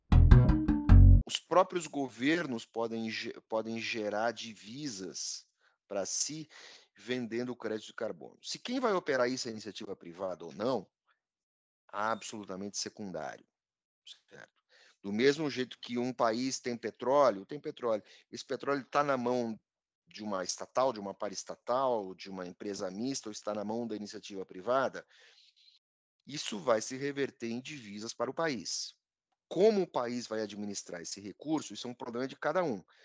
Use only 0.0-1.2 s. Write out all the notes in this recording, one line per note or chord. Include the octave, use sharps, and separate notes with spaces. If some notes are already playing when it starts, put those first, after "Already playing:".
E1
B2
D#4
D4
F#1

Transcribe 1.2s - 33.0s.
os próprios governos podem, podem gerar divisas para si vendendo o crédito de carbono. Se quem vai operar isso é iniciativa privada ou não, absolutamente secundário. Certo? Do mesmo jeito que um país tem petróleo, tem petróleo. Esse petróleo está na mão de uma estatal, de uma paraestatal, de uma empresa mista ou está na mão da iniciativa privada, isso vai se reverter em divisas para o país. Como o país vai administrar esse recurso, isso é um problema de cada um,